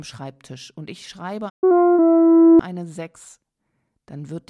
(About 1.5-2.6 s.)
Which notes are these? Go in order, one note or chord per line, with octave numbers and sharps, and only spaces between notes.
F#4
F4
E4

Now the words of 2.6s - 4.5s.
eine Sechs, dann wird